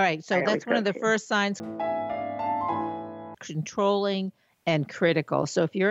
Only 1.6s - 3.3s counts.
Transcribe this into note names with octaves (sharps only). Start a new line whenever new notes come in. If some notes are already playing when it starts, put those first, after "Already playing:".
Already playing: A2 E3
E5 G#5
D5 F5
F5 A5
C6
A2 E3 G#5 B5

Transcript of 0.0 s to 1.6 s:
right. So I that's one of the to. first signs